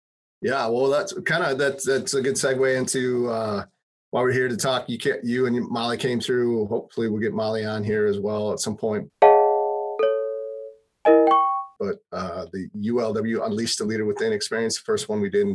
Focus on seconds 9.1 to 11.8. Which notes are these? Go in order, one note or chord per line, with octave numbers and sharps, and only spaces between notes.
G#4 C#5 D#5 F5 F#5 A5
A4 C#5
E4 A#4 D#5 G#5
G5 C#6